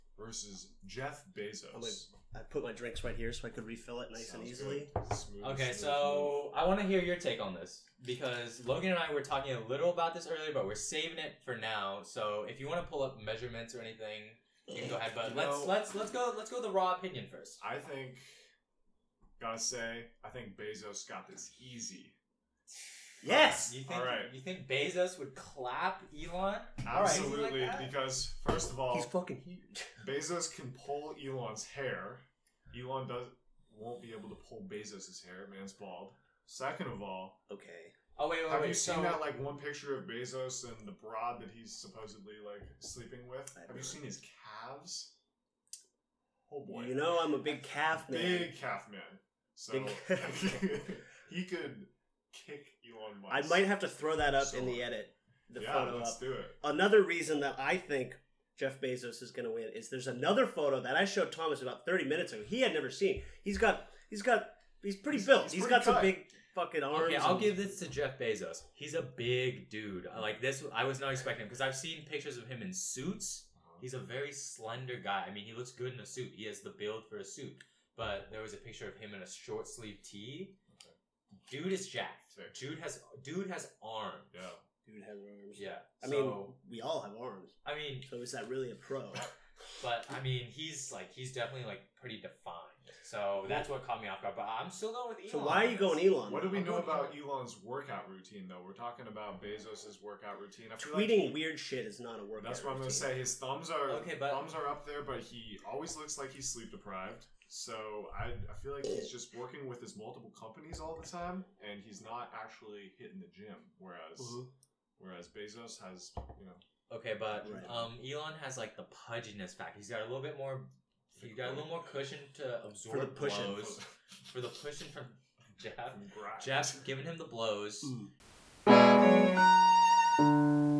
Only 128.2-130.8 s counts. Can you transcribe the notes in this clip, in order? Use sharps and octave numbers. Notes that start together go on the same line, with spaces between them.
B2 G#3 B3 E4 G#4 D5
F#3 C#5
A#5 F#6
D3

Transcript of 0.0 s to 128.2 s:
versus Jeff Bezos. I'm gonna- I put my drinks right here so I could refill it nice and easily. Smooth, Okay, smooth so I want to hear your take on this because Logan and I were talking a little about this earlier, but we're saving it for now. So if you want to pull up measurements or anything, you can go ahead. But let's know- let's let's go let's go the raw opinion first. I think, gotta say, I think Bezos got this easy. Yes. You think All right. you think Bezos would clap Elon? Absolutely, Like that? because first of all, He's fucking huge. Bezos can pull Elon's hair. Elon does won't be able to pull Bezos's hair. Man's bald. Second of all, Okay. Oh wait, wait, have wait. you so, seen that like one picture of Bezos and the broad that he's supposedly like sleeping with? I've Have you seen his calves? Oh boy, You know I'm a big calf man. big calf man. So Big- he could kick Elon Musk. I might have to throw that up in the edit. The yeah, photo let's up. do it. Another reason that I think Jeff Bezos is going to win is there's another photo that I showed Thomas about 30 minutes ago. He had never seen. He's got he's got he's pretty He's- built. he's he's pretty got some big fucking arms. Okay, I'll and- give this to Jeff Bezos. He's a big dude. Like this, I was not expecting because I've seen pictures of him in suits. He's a very slender guy. I mean, he looks good in a suit. He has the build for a suit. But there was a picture of him in a short sleeve tee. Okay. Dude is jacked. Sick. Dude has dude has arm. Yeah. Dude has arms. Yeah. I so, mean, we all have arms. I mean, So is that really a pro? but I mean, he's like he's definitely like pretty defined. So that's what caught me off guard. But I'm still going with Elon. so why are you going. Elon? What do we I'm know about Elon. Elon's workout routine, though? We're talking about Bezos's workout routine. I feel Tweeting like weird shit is not a workout. that's what I'm gonna routine. say. His thumbs are Okay, but- thumbs are up there, but he always looks like he's sleep deprived. So I, I feel like he's just working with his multiple companies all the time, and he's not actually hitting the gym. Whereas Mhm. whereas Bezos has, you know, Okay, but Right. um, Elon has like the pudginess factor. He's got a little bit more. He's got a little more cushion to absorb For the pushing. blows. For the pushing from Jeff. from grind. Jeff giving him the blows, Mm.